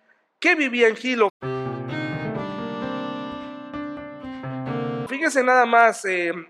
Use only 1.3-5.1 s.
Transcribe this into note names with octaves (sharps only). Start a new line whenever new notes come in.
C3 G4
A#2
D3 D#4
D#3
A3
G3 D4
A#3
C4
D4
D4
C4
C3
D3 A#3